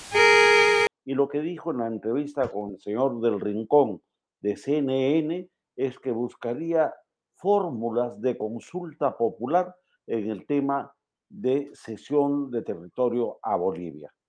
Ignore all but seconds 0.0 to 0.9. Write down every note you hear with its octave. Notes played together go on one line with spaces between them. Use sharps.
G#4 A#4